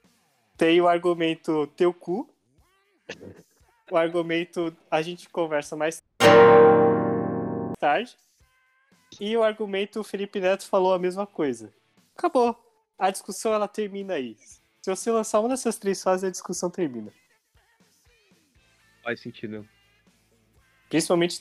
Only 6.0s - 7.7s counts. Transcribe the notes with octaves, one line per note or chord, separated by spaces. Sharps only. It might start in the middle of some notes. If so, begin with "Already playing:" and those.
F#2 A#2 D#3 G3 C4 F5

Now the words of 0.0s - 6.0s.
Tem o argumento teu cu. O argumento a gente conversa mais